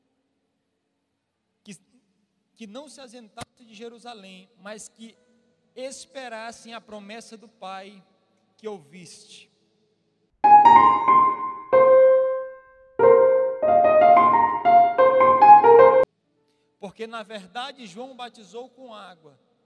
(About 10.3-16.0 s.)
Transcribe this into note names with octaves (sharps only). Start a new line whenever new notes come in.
G#5
A#5
C6
C6
C5
A#4
C5
D#5
F5
D#5
F5
C6
A#5
F5
C5
C6
G#5
A#4
C5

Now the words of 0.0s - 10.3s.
que não se ausentasse de Jerusalém, mas que esperassem a promessa do Pai que ouviste.